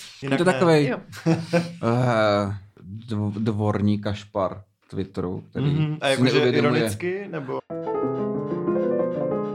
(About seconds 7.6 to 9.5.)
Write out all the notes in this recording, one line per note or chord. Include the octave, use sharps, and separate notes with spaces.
E3 E4
E3 A4
G#4
C3
G#3
D3
F3
G#3 F4
C5
B2 B4
D5
F3 C5
D3 D5
C5
G#3 G#4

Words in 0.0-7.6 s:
Jinak to takový jo. uh, dvorní kašpar Twitteru, který Mhm. A jakože ironicky, nebo...